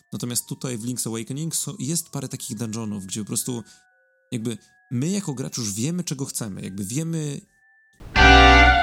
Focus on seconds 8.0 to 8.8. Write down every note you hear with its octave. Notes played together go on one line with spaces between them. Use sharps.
B1 B3 C#4 D4 G4 F5 F#5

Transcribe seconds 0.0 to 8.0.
Natomiast tutaj w Link's Awakening jest parę takich dungeonów, gdzie po prostu jakby my jako gracz już wiemy, czego chcemy. Jakby wiemy,